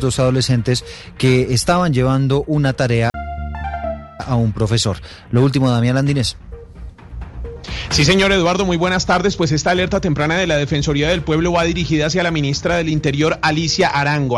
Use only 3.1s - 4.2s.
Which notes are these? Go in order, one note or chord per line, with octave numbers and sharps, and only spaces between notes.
D2 F5
D2
A5
D2 G5
F5
D2 E5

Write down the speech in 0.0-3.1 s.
dos adolescentes que estaban llevando una tarea